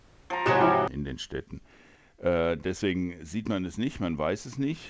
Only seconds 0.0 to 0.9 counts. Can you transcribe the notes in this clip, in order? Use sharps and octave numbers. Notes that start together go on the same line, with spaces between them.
F3 A#5
G#2 C3 F#3 G4 D#5 G#5 F#6 E7
F3 G3 E4